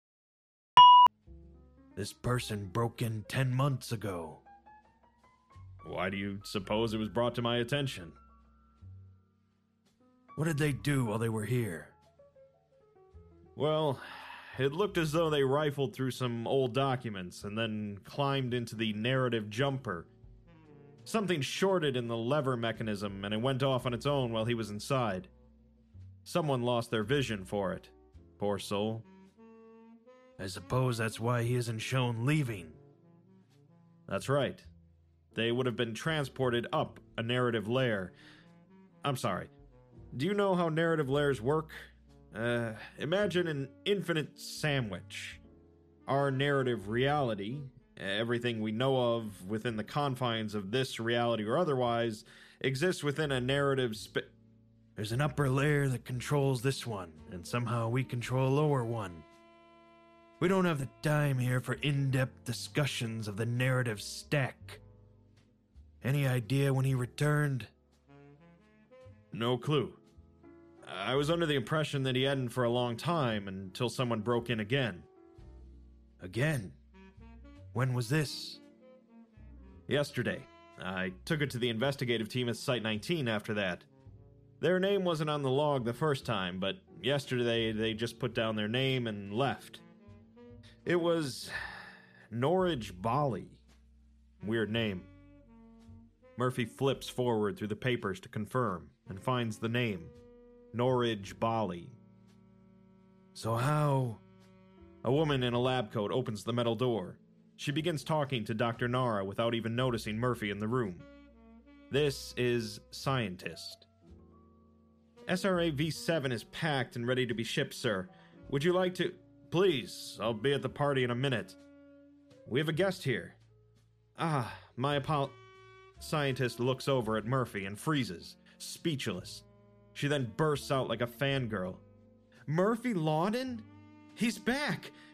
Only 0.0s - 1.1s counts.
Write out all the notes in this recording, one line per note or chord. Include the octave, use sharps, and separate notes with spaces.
B5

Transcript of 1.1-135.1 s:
This person broke in 10 months ago. Why do you suppose it was brought to my attention? What did they do while they were here? Well, it looked as though they rifled through some old documents and then climbed into the narrative jumper. Something shorted in the lever mechanism and it went off on its own while he was inside. Someone lost their vision for it. Poor soul. I suppose that's why he isn't shown leaving. That's right. They would have been transported up a narrative layer. I'm sorry. Do you know how narrative layers work? Uh, imagine an infinite sandwich. Our narrative reality, everything we know of within the confines of this reality or otherwise, exists within a narrative There's an upper layer that controls this one, and somehow we control a lower one. We don't have the time here for in depth discussions of the narrative stack. Any idea when he returned? No clue. I was under the impression that he hadn't for a long time until someone broke in again. Again? When was this? Yesterday. I took it to the investigative team at Site 19 after that. Their name wasn't on the log the first time, but yesterday they just put down their name and left. It was Norwich Bali. Weird name. Murphy flips forward through the papers to confirm and finds the name Norwich Bali. So, how? A woman in a lab coat opens the metal door. She begins talking to Dr. Nara without even noticing Murphy in the room. This is Scientist. SRA V7 is packed and ready to be shipped, sir. Would you like to. Please, I'll be at the party in a minute. We have a guest here. Ah, my apol. Scientist looks over at Murphy and freezes, speechless. She then bursts out like a fangirl. Murphy Lawden? He's back!